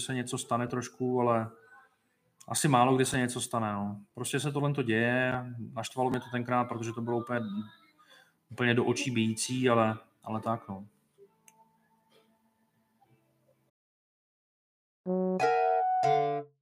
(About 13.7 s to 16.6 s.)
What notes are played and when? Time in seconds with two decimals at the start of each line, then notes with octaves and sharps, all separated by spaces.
15.06 F#3
15.40 A#4 E5 F#5 G#5
16.03 D3 F5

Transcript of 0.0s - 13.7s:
se něco stane trošku, ale asi málo kdy se něco stane. No. Prostě se tohle to děje, naštvalo mě to tenkrát, protože to bylo úplně, úplně do očí bíjící, ale, ale tak no.